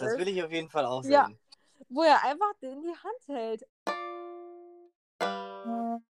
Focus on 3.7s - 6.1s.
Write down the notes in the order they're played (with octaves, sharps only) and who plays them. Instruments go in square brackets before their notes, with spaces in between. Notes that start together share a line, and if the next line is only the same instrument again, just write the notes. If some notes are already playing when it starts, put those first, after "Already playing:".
[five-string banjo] F4 D5
G3 B4 F5
[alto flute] A#3